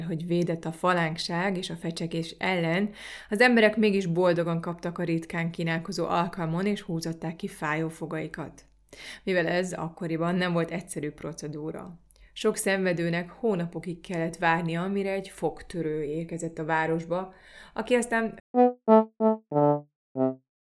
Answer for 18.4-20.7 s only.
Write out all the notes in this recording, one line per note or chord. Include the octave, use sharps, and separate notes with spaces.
B3
A3
A3
D3
C3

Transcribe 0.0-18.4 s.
hogy védett a falánkság és a fecsegés ellen, az emberek mégis boldogan kaptak a ritkán kínálkozó alkalmon és húzották ki fájó fogaikat. Mivel ez akkoriban nem volt egyszerű procedúra. Sok szenvedőnek hónapokig kellett várnia, mire egy fogtörő érkezett a városba, aki aztán